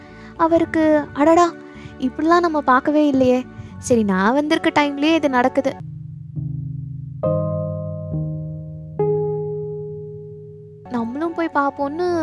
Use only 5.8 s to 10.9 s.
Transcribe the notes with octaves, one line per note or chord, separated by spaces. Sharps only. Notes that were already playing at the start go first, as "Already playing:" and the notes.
Already playing: C2 C3 D#3
D2 C3 D#3
G2 D#3 C5 D#5
D#2 D#3
D#3 G#4